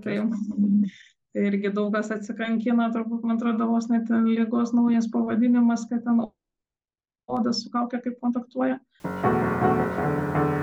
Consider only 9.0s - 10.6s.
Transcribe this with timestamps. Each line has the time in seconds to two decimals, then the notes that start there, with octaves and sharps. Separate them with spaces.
9.04 F#1
9.23 E2 B2 A3 F#4
9.42 F#1
9.61 E2 B2 A3 F#4
9.79 F#1
9.98 E2 D3
10.17 F#1
10.35 E2 D3